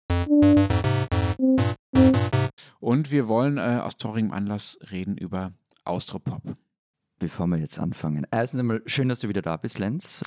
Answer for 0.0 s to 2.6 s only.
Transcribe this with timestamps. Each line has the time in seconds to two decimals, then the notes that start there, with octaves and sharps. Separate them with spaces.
0.10 F2
0.28 D4
0.42 G2
0.56 G2
0.70 F2 G#2
0.84 G#2 C3
1.12 F2 G#2
1.40 C4
1.58 G2 A#2
1.95 F2 G#2 C4
2.14 G2 A#2
2.33 G#2 C3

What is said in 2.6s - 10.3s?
Und wir wollen äh, aus traurigem Anlass reden über Austropop bevor wir jetzt anfangen. Erstens einmal schön, dass du wieder da bist, Lenz.